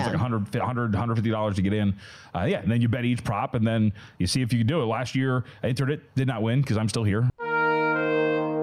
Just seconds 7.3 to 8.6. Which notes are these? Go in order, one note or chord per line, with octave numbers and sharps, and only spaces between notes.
D#3 A#3 A#4
C5